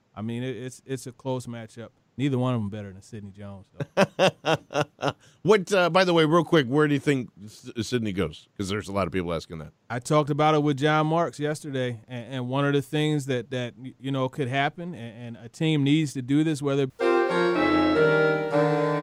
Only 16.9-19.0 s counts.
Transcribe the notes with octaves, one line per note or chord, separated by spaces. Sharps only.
C4 F4 G4 A#4 C5
F3 F4 A#4 C#5
F2 C#3 C#4 D#4 E5
D#3 G3 D4 A#4
D3 D#3